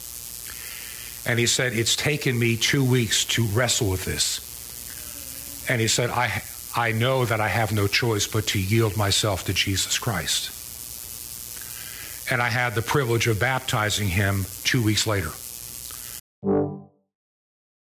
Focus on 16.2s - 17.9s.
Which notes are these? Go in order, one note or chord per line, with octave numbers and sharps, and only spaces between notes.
G2 D3 G3